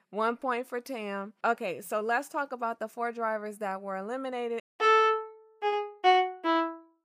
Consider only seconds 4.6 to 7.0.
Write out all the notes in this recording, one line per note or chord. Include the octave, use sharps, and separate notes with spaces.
A4
G#4
F#4
E4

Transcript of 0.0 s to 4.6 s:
One point for Tam. Okay, so let's talk about the four drivers that were eliminated